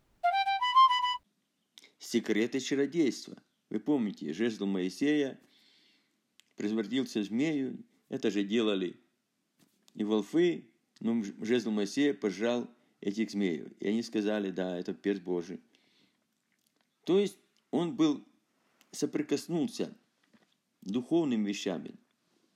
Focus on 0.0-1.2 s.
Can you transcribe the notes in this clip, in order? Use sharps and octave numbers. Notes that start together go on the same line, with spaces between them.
F5
G5
G5
B5
C6
B5
B5